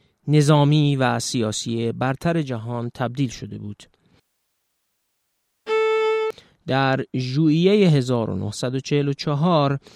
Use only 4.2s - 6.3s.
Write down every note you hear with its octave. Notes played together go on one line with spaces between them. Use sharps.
A4